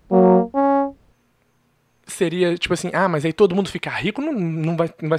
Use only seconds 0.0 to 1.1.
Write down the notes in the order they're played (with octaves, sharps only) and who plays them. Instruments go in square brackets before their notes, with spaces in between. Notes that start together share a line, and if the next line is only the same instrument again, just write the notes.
[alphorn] F#3 [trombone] A#3
[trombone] C#4